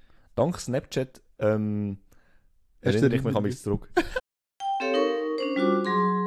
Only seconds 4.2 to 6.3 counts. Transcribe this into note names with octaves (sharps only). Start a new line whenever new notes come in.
G5
C4 G4 A4 C#5 F5
D#4 A#4 C#6
C#4 D4 C5
G3 F4 F#4 D6
F#3 G#4 C6